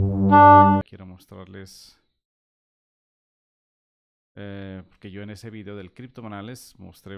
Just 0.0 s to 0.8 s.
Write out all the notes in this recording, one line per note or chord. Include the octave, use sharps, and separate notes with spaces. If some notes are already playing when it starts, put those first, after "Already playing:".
Already playing: G2
D4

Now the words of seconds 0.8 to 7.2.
quiero mostrarles eh, porque yo en ese video del criptomanales mostré